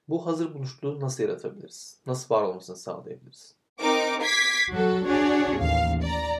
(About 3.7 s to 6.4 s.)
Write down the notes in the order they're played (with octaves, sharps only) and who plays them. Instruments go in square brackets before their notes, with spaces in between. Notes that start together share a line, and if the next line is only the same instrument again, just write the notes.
[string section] C4 D#4 A#4 D6
D6 G#6 B6 C7
F#3 F#4 A4
D4 F#4 G#4 C#5 D5
A1 D#2 F5
D5 A#5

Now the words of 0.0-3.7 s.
Bu hazır buluşluğu nasıl yaratabiliriz? Nasıl var olmasını sağlayabiliriz?